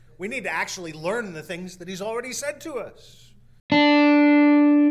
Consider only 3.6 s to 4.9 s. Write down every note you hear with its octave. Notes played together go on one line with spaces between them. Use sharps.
D4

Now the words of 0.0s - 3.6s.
We need to actually learn the things that he's already said to us.